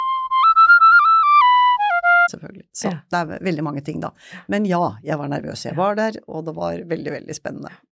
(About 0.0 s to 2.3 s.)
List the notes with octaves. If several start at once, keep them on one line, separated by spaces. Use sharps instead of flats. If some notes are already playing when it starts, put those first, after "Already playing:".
Already playing: C6
C6
E6
E6
F6
E6
F6
D6
E6
D6
B5
G#5
F5
F5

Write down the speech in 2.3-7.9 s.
selvfølgelig. Så Ja. det er veldig mange ting, da. Men ja, jeg var nervøs. Jeg var der, og det var veldig, veldig spennende.